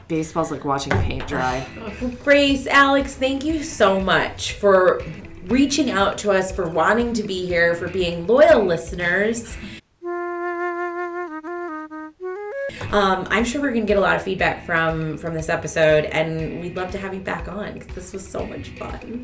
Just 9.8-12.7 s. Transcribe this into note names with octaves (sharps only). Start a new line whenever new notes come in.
F4
D#4
D#4
F4
D#4
D#4
F#4
G#4
C#5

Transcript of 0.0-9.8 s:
Baseball's like watching paint dry. Grace, Alex, thank you so much for reaching out to us, for wanting to be here, for being loyal listeners.